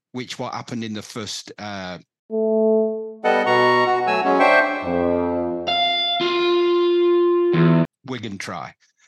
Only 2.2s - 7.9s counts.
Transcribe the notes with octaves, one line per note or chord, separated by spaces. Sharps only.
A3
G3 B3 A4 D#5 F#5
B2 A#5 C#6
F#4
F#3 A3 G#5 E6
F#3 G#3 C#4
D4 C5 E5 G5 C#6
F2
F5
F4
E2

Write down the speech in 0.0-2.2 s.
which what happened in the first uh,